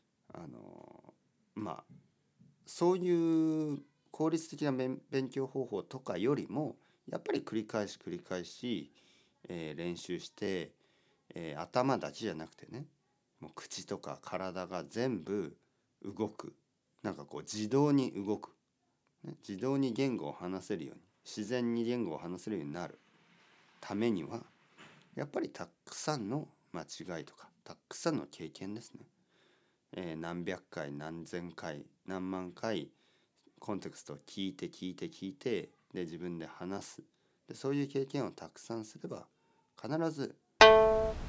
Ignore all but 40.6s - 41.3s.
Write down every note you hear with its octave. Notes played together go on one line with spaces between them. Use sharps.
A3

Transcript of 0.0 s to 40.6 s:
あのまあそういう効率的な勉強方法とかよりもやっぱり繰り返し繰り返し、えー、練習して、えー、頭だけじゃなくてねもう口とか体が全部動く。なんかこう自動に動く、ね、自動に言語を話せるように自然に言語を話せるようになる。ためにはやっぱりたくさんの間違いとかたくさんの経験ですね。えー、何百回何千回何万回コンテクストを聞いて聞いて聞いてで自分で話す。でそういう経験をたくさんすれば必ず